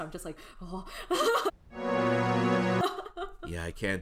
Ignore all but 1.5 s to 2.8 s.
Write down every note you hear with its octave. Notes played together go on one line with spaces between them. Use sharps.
A#2 F#3 B3 C#5